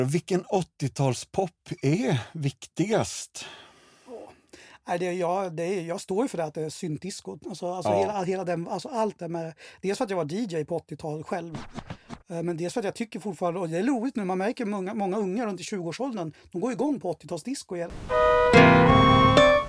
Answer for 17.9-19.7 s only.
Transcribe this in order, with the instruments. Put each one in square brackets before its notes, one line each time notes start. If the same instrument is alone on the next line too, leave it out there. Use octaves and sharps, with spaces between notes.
[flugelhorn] B4 [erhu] D#5
[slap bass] G#2 E3 [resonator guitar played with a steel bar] C3 A#3 [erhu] F4
[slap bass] D1 G#2 [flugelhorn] C4 [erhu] C#6
[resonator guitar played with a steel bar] D5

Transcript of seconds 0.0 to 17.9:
Vilken 80-talspop är viktigast? Nej, det, jag, det jag står ju för det att det är syntdisco. Alltså, alltså, Ja. hela, hela den, alltså allt det med, dels för att jag var DJ på 80-talet själv. Eh, Men dels för att jag tycker fortfarande, och det är roligt nu, man märker många, många unga runt i 20-årsåldern, de går igång på 80-talsdisco igen.